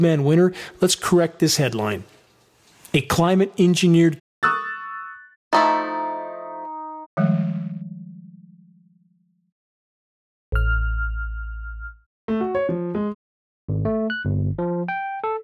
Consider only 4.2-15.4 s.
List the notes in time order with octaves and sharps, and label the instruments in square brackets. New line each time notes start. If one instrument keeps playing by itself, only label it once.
[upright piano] C#6 D#6 E6 F#6 A6
[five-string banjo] F3 A3 E4 [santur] D#4
[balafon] D#3 F3 G3 G#3
[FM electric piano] A1 F6
[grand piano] A3
F#4
C#5
F3
G#3
[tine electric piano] G#1
A3
F#6
G1
F3
G5
A4